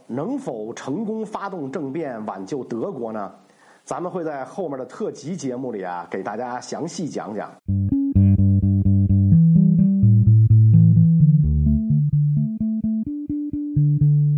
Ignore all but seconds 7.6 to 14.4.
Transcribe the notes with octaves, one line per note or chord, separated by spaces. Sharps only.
G2
C#4
G2
G2
G2
G2
G2
E3
G3
G3
A2
A2
A2
E3
E3
D3
D2
A3
D3
D3
A3
A3
A3
D4
D4
D4
D3
D3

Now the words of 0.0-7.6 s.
能否成功发动政变挽救德国呢？咱们会在后面的特辑节目里啊，给大家详细讲讲。